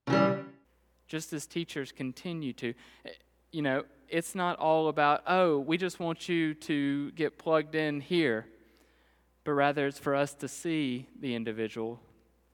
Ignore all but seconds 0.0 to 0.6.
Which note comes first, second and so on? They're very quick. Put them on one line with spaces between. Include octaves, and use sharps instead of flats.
C#3 E3 G3